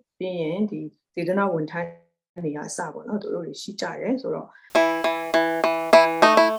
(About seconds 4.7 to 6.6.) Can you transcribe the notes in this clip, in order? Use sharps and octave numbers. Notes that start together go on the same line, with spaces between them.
E3 E4
E3
E3
E3
E3 E4
A3 D#4
E4